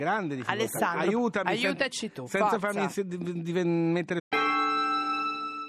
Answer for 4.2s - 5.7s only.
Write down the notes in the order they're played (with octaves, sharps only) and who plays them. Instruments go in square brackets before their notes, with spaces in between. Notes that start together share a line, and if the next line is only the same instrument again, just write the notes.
[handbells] D4 A4 C7 [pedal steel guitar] G5 G#5 C#6 [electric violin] E6